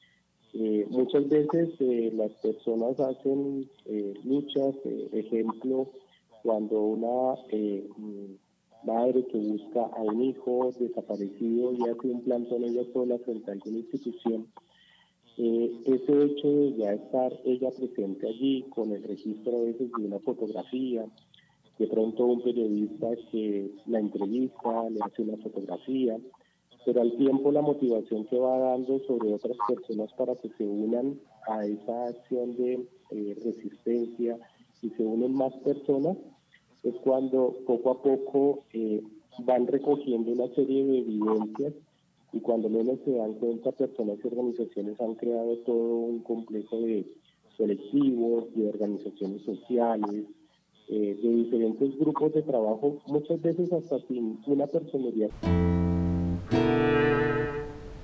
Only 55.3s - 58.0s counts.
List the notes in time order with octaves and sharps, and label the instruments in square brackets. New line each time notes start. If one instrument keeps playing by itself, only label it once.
[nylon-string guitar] F2 E4
[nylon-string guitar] B2 E4 A#4 [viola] D3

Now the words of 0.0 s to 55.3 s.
Eh, muchas veces las personas hacen luchas, ejemplo, cuando una madre que busca a un hijo desaparecido y hace un plantón ella sola frente a alguna institución, ese hecho de ya estar ella presente allí con el registro a veces de una fotografía, de pronto un periodista que la entrevista, le hace una fotografía, pero al tiempo la motivación que va dando sobre otras personas para que se unan a esa acción de eh, resistencia y se unen más personas, es cuando poco a poco eh, van recogiendo una serie de evidencias y cuando menos se dan cuenta personas y organizaciones han creado todo un complejo de colectivos, de organizaciones sociales, eh, de diferentes grupos de trabajo, muchas veces hasta sin una personalidad